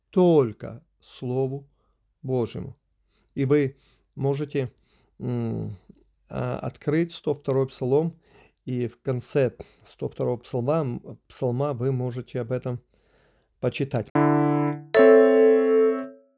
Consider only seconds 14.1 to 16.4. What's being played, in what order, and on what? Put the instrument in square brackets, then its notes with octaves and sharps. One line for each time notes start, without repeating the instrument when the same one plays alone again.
[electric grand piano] D3 E4
[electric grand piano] C4 C#5 E5 [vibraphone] A4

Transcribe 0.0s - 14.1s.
только Слову Божьему. И вы можете а, открыть 102 псалом, и в конце 102 псалма, псалма вы можете об этом почитать,